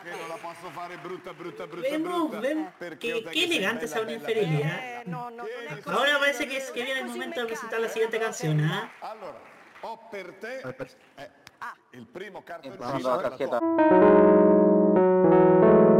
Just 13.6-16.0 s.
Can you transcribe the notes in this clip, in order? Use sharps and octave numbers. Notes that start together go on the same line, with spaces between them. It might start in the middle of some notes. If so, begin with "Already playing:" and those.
Already playing: E4
D#4
F#3
G#3
F#3
E3
F#3
A3
G#3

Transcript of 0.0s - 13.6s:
perché non la posso fare brutta, brutta, brutta, vemos, brutta? que qué elegante esa infidelidad. Eh, no, no. Ahora parece que, es, que viene el momento de presentar la siguiente canción, ¿ah? Allora, ho per te eh, Ah. il primo cartoncino della tua tarjeta.